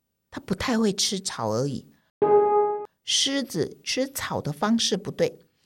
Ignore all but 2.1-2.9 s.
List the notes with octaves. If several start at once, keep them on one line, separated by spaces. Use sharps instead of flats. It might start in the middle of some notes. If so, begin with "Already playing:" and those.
G#4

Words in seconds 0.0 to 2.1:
它不太会吃草而已。